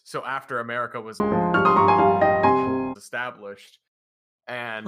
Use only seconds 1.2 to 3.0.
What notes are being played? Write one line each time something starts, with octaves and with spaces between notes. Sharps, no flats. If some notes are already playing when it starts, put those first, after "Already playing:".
Already playing: C#2 G#3 C6
F3
G3 C#6 F6
C6 D#6
G2 A#5 C#6
G#5 C6
G3 F5 G#5
G3 D#5 G5
C3 G#5 C6
C3